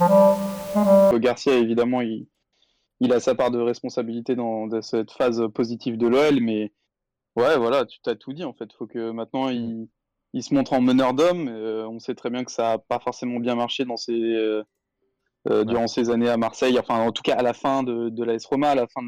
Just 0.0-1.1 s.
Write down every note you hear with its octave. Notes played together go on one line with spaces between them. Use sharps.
F3
G3
G#3
G3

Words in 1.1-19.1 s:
Euh, Garcia évidemment, il, il a sa part de responsabilité dans, cette phase positive de l'OL, mais ouais, voilà, tu t'as tout dit en fait. Faut que maintenant il, il se montre en meneur d'homme. Euh, on sait très bien que ça a pas forcément bien marché dans ses durant ces années à Marseille. Enfin, en tout cas à la fin de, de l'AS Roma, à la fin de